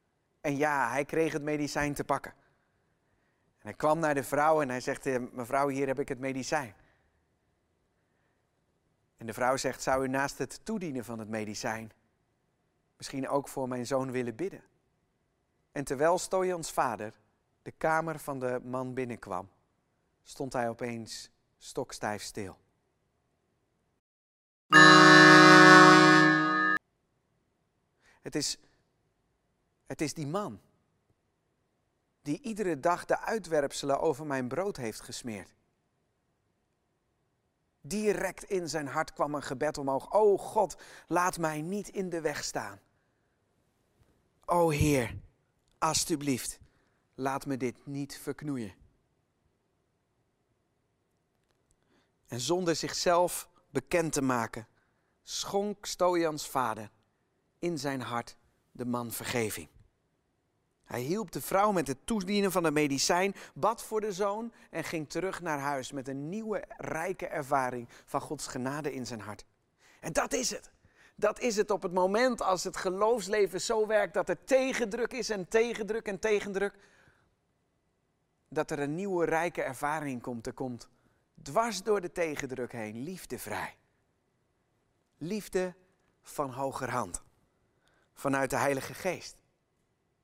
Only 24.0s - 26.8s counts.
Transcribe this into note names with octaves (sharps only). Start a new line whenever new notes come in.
D#3 F#3 D#6 G#6 A6